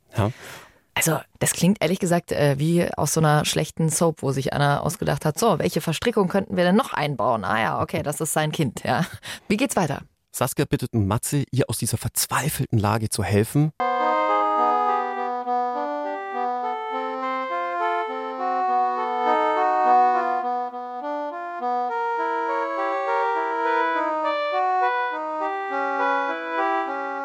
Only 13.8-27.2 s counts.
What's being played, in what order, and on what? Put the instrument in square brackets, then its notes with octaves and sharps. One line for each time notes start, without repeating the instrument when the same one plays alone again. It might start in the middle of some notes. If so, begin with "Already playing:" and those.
Already playing: [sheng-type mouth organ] B3 C5
D#4
G#4
B3
G4
B3
B3
D4
G4
B3
A4
C4
C5
F4
A4
C4
F#4
B3
A4
D#4
F#4
B3
F4
B3
B3
D4
F4
B3
A#4
E4
C#5
G4
A#4
E4
B4
D#4
D5
F#4
B4
D#4
G4
C#4
B4
E4
G4
C#4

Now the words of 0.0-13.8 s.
Ja. Also, das klingt ehrlich gesagt äh, wie aus so einer schlechten Soap, wo sich einer ausgedacht hat, so, welche Verstrickung könnten wir denn noch einbauen? Ah ja, okay, das ist sein Kind, ja. Wie geht's weiter? Saskia bittet Matze, ihr aus dieser verzweifelten Lage zu helfen.